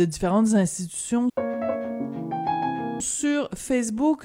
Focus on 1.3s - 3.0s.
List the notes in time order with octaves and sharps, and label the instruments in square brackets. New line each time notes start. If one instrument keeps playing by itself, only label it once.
[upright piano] A#3 C#5
A#3
E5
A#3 C#5
A#3
C#3
E3
E3 G5
E3 G#5
C3 G#5
A#3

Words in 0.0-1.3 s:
différentes institutions